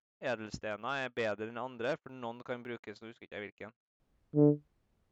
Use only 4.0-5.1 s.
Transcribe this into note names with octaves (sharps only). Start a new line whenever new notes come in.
D3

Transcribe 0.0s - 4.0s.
edelstener er bedre enn andre, for noen kan brukes nå husker ikke jeg hvilken,